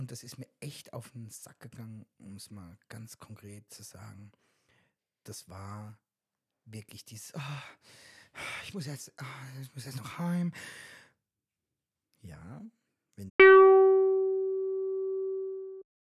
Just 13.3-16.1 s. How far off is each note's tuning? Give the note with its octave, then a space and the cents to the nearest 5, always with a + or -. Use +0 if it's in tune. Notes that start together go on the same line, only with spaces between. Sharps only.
G4 -40